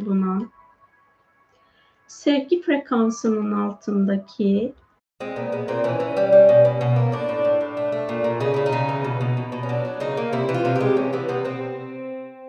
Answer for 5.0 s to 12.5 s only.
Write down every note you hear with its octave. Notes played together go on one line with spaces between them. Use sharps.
G#3 C4
A#2 B3
G#3 B3
A#2 C4
E3 C#4
E3
G3
G3
B2
B2
B2
A#3
A2 D4
A2
A2
A2
A3
A3
A#2
A#2
C#3 D#4
C#3 E4
D#4
C#3
E3
B2
B2
B2
B2
C#4
F#3 D4
F#3
C#3 D#4
A#3
C3 E4
E3
F4
C3
G#3 G4
E3 C#4
E3 B3
C3 B3
C3 C4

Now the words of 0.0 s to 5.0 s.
bulunan sevgi frekansının altındaki